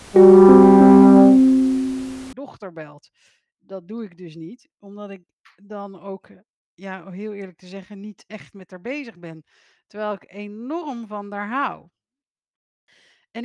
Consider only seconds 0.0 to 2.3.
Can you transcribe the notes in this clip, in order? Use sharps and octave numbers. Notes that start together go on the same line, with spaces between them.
G3 F#4
C4
C4